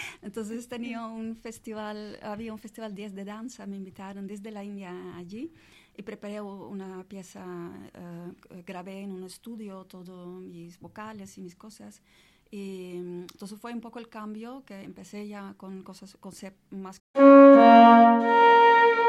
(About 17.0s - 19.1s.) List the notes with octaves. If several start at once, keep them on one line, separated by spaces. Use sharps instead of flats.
C#4
A#3
A#4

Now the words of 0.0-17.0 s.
Entonces tenía un festival, había un festival 10 de danza, me invitaron desde la India allí y preparé una pieza, eh, grabé en un estudio todos mis vocales y mis cosas. Y mm, entonces fue un poco el cambio, que empecé ya con cosas concep- más